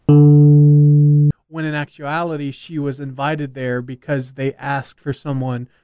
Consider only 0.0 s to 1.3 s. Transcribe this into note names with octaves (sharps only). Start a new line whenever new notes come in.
D3